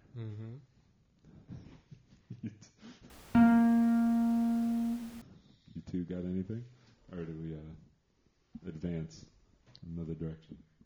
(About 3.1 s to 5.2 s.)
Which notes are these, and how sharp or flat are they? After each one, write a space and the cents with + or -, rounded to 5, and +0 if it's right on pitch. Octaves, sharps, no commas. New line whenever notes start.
A#3 -5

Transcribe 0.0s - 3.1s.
Mm-hmm. you, t-